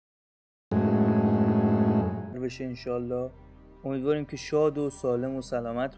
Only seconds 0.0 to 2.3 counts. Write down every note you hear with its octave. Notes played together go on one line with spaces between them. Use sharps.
F#2 A2 G#3